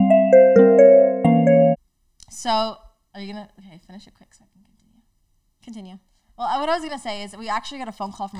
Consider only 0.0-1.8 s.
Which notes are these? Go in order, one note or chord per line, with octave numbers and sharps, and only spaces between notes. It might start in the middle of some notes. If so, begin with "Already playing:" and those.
Already playing: G3 C4 F5
E5
C5
G3 C4 A#4
C#5
E3 A#3 C#4 F5
C#5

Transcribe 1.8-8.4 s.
so are you gonna okay finish it quick so I can continue? Continue. Well, uh, what I was gonna say is we actually got a phone call from